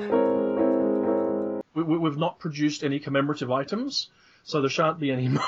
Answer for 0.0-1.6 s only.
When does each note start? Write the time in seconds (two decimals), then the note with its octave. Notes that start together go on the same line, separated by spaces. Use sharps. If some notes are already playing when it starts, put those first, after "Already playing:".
Already playing: G#3
0.10 C4 E4 A#4 C#5
0.34 G#3
0.57 C4 E4 A#4 C#5
0.80 G#3
1.03 C4 E4 A#4 C#5
1.27 G#3